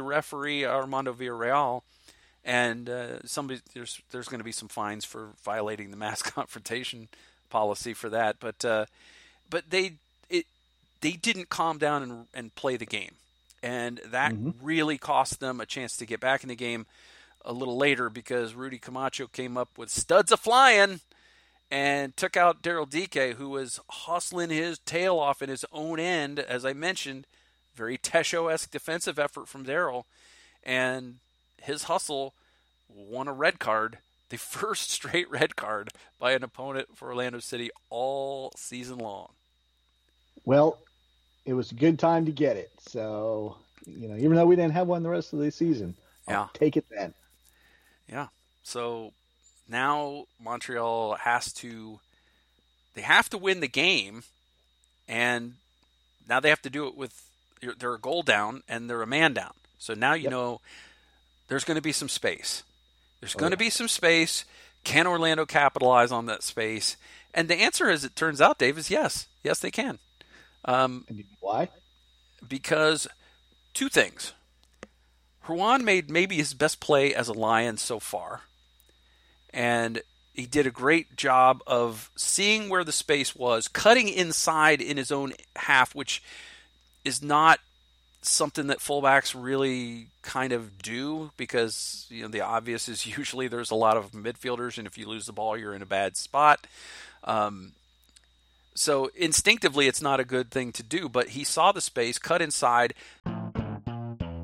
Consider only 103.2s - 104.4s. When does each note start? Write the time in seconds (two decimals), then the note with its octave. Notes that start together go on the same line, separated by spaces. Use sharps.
103.26 A2 F3
103.55 A1 G#2 D3 A3
103.86 A#2
104.20 E2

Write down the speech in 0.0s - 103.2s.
referee Armando Villarreal, and uh, somebody there's there's going to be some fines for violating the mass confrontation policy for that. But uh, but they it they didn't calm down and and play the game, and that mm-hmm. really cost them a chance to get back in the game a little later because Rudy Camacho came up with studs a flying and took out Daryl Dike, who was hustling his tail off in his own end, as I mentioned. Very Tesho esque defensive effort from Daryl. And his hustle won a red card, the first straight red card by an opponent for Orlando City all season long. Well, it was a good time to get it. So, you know, even though we didn't have one the rest of the season, I'll yeah. take it then. Yeah. So now Montreal has to they have to win the game and now they have to do it with they're a goal down and they're a man down. So now you yep. know there's going to be some space. There's oh, going to be some space. Can Orlando capitalize on that space? And the answer, as it turns out, Dave, is yes. Yes, they can. Um, why? Because two things. Ruan made maybe his best play as a Lion so far. And he did a great job of seeing where the space was, cutting inside in his own half, which is not something that fullbacks really kind of do because you know the obvious is usually there's a lot of midfielders, and if you lose the ball, you're in a bad spot. Um, so instinctively, it's not a good thing to do. But he saw the space, cut inside,